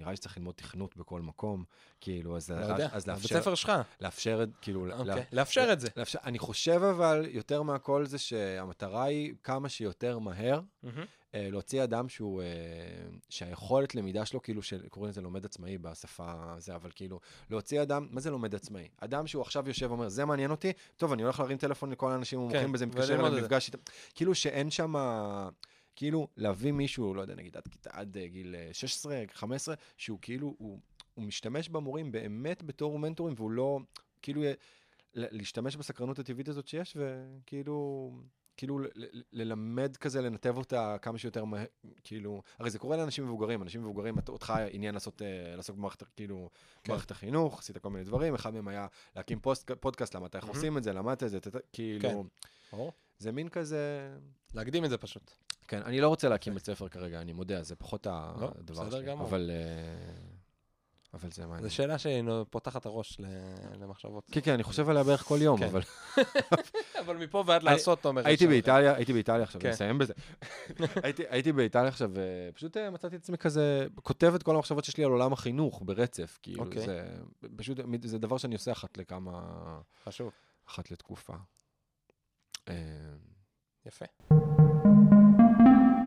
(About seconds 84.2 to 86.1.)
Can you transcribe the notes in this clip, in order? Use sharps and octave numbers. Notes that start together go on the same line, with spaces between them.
D#3
D#3
G#3
G#3
A#3
A#3
C4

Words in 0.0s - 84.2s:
נראה לי שצריך ללמוד תכנות בכל מקום, כאילו, אז, לא יודע, אז בית לאפשר, ספר שלך. לאפשר, את- כאילו, לה- אוקיי, לאפשר את זה. לאפשר, אני חושב אבל, יותר מהכל זה שהמטרה היא כמה שיותר מהר מהמם. אה, להוציא אדם שהוא, אה, שהיכולת למידה שלו, כאילו, קוראים לזה לומד עצמאי בשפה הזה, אבל כאילו, להוציא אדם, מה זה לומד עצמאי? אדם שהוא עכשיו יושב ואומר, זה מעניין אותי, טוב, אני הולך להרים טלפון לכל האנשים המומחים כן, בזה, מתקשר אליהם, זה. נפגש איתם. כאילו שאין שם, כאילו, להביא מישהו, לא יודע, נגיד עד כיתה, עד אה, גיל אה, 16, 15, שהוא כאילו, הוא, הוא משתמש במורים באמת בתור מנטורים, והוא לא, כאילו, להשתמש בסקרנות הטבעית הזאת שיש, וכאילו... כאילו ל- ל- ללמד כזה, לנתב אותה כמה שיותר מהר, כאילו, הרי זה קורה לאנשים מבוגרים, אנשים מבוגרים, אותך עניין לעשות, אה, לעסוק במערכת, כאילו, כן. מערכת החינוך, עשית כל מיני דברים, אחד מהם היה להקים פוסט, פודקאסט, למדת איך. עושים את זה, למדת את זה, ת- ת- כאילו, כן. זה מין כזה, להקדים את זה פשוט. כן, אני לא רוצה להקים בית ספר כרגע, אני מודה, זה פחות לא, הדבר שלי. אבל, אה, אבל זה מעניין. זו שאלה שפותחת הראש למחשבות. כן, כן, אני חושב עליה בערך כל יום, כן. אבל אבל מפה ועד לעשות, תומר. הייתי. באיטליה, הייתי באיטליה עכשיו, כן. אני אסיים בזה. הייתי- באיטליה עכשיו, ופשוט אה, מצאתי את עצמי כזה, כותב את כל המחשבות שיש לי על עולם החינוך ברצף, כאילו, אוקיי. זה פשוט, זה דבר שאני עושה אחת לכמה, חשוב. אחת לתקופה. אה, יפה.